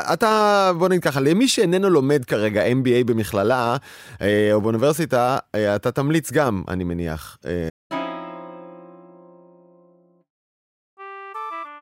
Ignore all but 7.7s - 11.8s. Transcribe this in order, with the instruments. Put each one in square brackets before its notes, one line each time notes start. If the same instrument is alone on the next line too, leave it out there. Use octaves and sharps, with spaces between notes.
[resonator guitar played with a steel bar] F3 C4 C#4 D#4 E4
[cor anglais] G4
[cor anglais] A4 [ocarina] D6
[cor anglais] E4
D4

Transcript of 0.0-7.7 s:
אתה, בוא נגיד ככה, למי שאיננו לומד כרגע MBA במכללה אה, או באוניברסיטה, אה, אתה תמליץ גם, אני מניח,